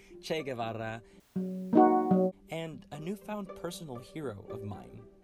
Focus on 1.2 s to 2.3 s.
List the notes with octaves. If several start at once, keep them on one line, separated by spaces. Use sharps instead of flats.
F#3
A#3 D#4 F#4
F#3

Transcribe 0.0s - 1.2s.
Che Guevara,